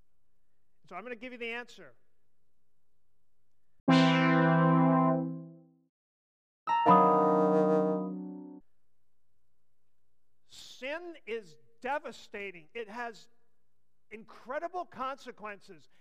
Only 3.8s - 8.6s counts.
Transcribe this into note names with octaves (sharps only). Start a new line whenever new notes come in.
E3 C4
A5 A#5 E6
D#3 F#3 C4 D4 F5 B5 D#6